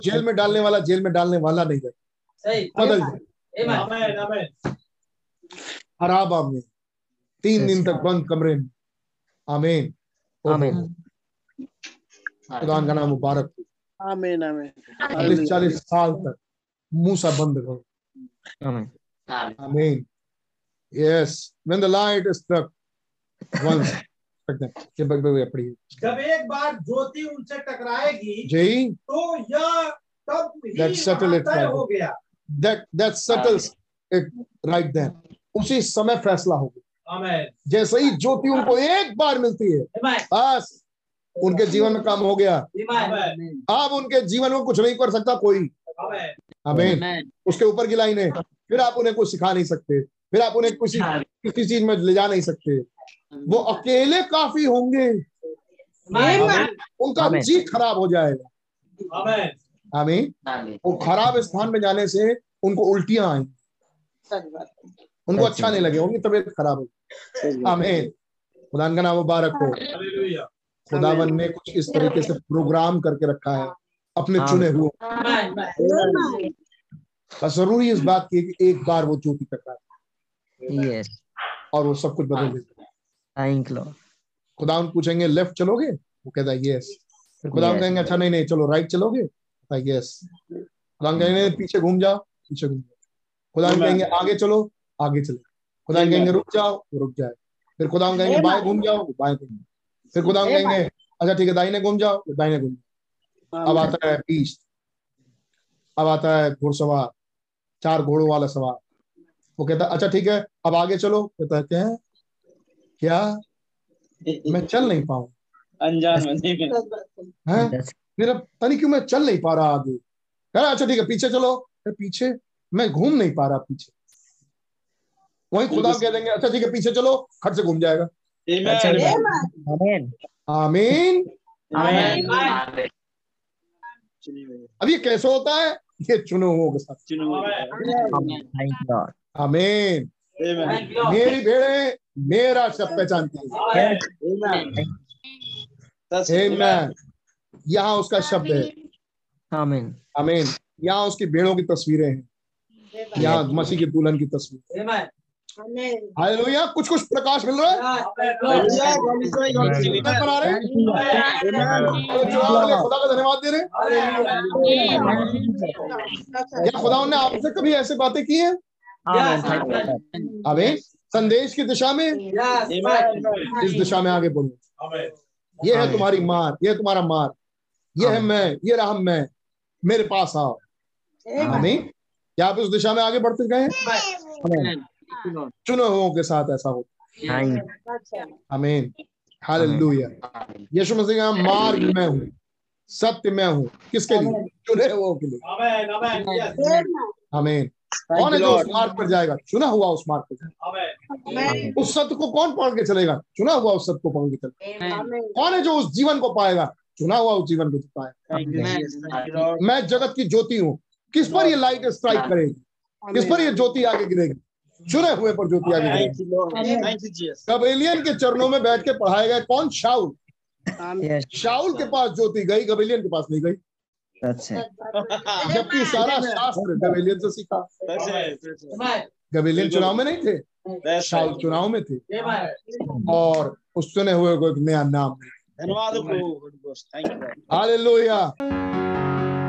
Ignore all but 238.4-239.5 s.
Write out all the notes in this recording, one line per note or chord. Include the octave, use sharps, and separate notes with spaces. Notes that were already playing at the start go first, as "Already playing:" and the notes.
Already playing: C#4
F#2
F#3
C#3
F#3